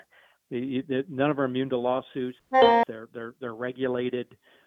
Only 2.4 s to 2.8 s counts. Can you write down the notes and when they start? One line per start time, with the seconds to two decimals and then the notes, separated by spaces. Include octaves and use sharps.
2.53 C4
2.61 A#3 A#4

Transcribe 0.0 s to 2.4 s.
none of them are immune to lawsuits.